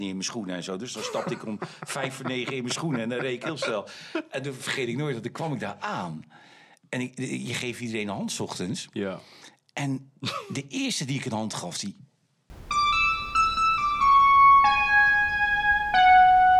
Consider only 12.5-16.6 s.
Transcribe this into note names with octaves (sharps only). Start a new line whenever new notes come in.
D6
E6
E6
E6
D6
C#6
G#5
F#5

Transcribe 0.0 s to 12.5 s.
neer, in mijn schoenen en zo. Dus dan stapte ik om vijf voor negen in mijn schoenen en dan reed ik heel snel. En dan vergeet ik nooit, dat dan kwam ik daar aan. En ik, je geeft iedereen een hand 's ochtends. Ja. En de eerste die ik een hand gaf, die,